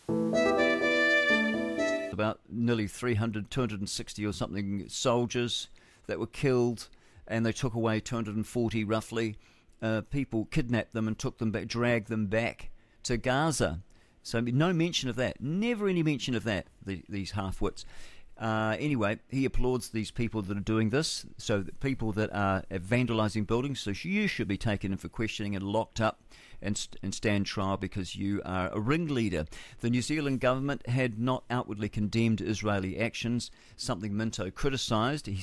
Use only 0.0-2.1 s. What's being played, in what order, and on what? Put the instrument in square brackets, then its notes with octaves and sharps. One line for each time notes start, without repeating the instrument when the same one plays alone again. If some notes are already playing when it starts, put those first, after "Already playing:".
[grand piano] E3 A3
[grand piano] B3 E4 [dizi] E5
[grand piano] G4
[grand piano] B3 E4 [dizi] D5
[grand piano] B3 E4 [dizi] D5
[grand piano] A3 D4
B3 E4
[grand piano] D4 G4 [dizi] E5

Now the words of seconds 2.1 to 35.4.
about nearly 300, 260 or something soldiers that were killed, and they took away 240 roughly uh, people, kidnapped them and took them back, dragged them back to Gaza so no mention of that. Never any mention of that. The, these half-wits. Uh, anyway, he applauds these people that are doing this. So people that are vandalising buildings. So you should be taken in for questioning and locked up and, st- and stand trial because you are a ringleader. The New Zealand government had not outwardly condemned Israeli actions, something Minto criticised. He